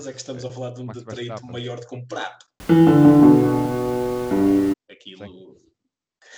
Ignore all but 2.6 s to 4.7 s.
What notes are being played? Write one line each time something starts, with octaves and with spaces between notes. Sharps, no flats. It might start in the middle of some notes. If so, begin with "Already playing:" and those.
E3
D3
D3
B2
G2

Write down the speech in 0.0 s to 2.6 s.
Mas é que estamos a falar de um detrito maior do que um prato.